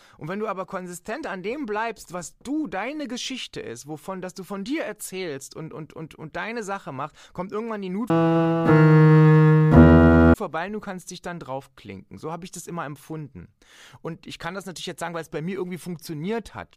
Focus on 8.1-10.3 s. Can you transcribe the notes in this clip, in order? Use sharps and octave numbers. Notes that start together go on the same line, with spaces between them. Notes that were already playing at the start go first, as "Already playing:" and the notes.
Already playing: E3
D#3
E2